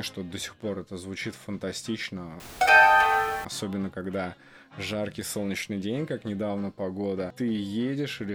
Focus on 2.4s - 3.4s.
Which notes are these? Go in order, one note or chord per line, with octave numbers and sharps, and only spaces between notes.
F#5
A4 D#5 G5
A3